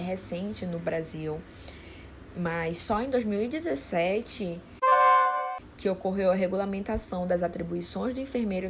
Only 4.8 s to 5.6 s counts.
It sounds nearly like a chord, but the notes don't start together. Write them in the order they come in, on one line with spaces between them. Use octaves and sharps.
C5 D5 F#5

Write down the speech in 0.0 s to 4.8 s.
recente no Brasil, mas só em 2017